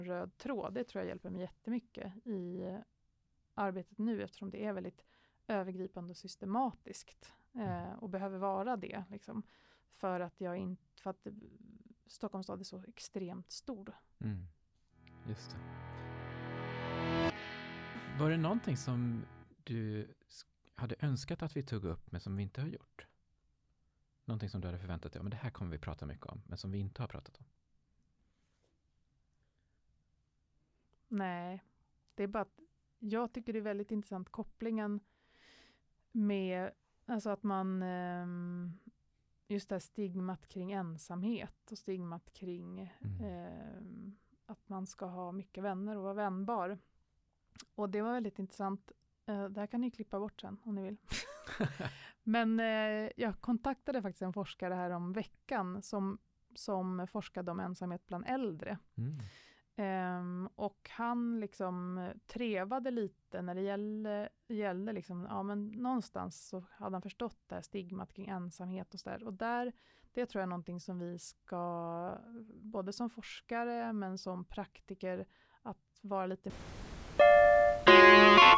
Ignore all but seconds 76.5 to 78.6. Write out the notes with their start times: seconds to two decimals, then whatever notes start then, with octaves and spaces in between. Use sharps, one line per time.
77.20 D5 F5
77.87 G#3 F4 F#4 C#5
78.37 F4 A4 C#6